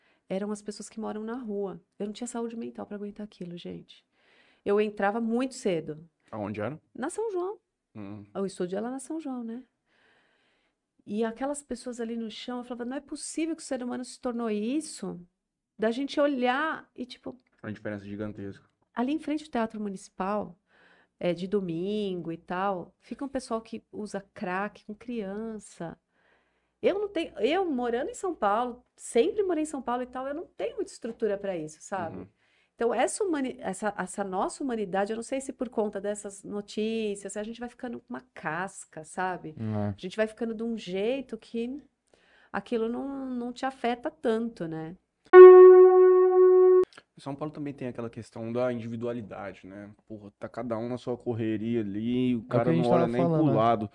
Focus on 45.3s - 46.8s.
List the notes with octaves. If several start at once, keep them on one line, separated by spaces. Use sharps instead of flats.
F#4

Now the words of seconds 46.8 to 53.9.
São Paulo também tem aquela questão da individualidade, né? Porra, tá cada um na sua correria ali, o É cara gente não olha nem falando, pro né?